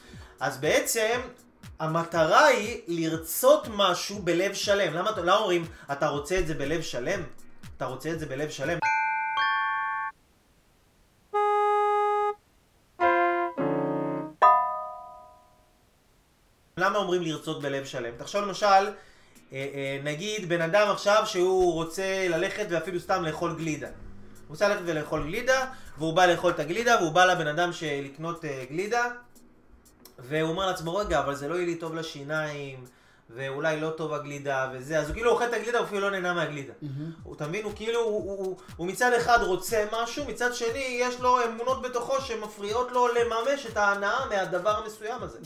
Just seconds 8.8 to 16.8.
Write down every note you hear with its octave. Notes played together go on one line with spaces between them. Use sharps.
A5 F#6 G6 C7 D7
C#6 G6 A6
G#4
F4 C5 F5 B5
D3 F3 C#4 D#4
D#5 F5 F#5 B5 D#6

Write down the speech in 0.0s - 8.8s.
אז בעצם, המטרה היא לרצות משהו בלב שלם. למה, למה אומרים, אתה רוצה את זה בלב שלם? אתה רוצה את זה בלב שלם?